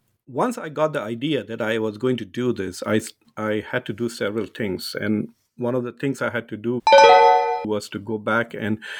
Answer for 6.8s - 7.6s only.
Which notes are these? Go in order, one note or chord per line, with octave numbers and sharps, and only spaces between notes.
A5
C#5
A5
A#4
F#5